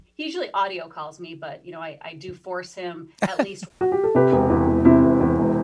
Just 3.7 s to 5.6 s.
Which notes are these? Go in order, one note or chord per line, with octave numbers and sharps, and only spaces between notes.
F#4
G4
A4
C3 G4 B4
E1
E2
E1
C3 C4 E4
E1
E2
E1